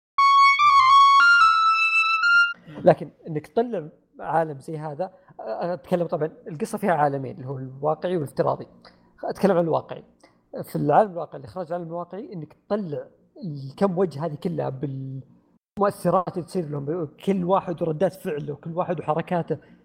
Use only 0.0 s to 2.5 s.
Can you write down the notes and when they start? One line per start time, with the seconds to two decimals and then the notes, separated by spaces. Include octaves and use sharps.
0.18 C#6
0.59 D6
0.70 C#6
0.80 C6
0.90 C#6
1.00 C#6
1.20 F6
1.41 E6
2.23 F6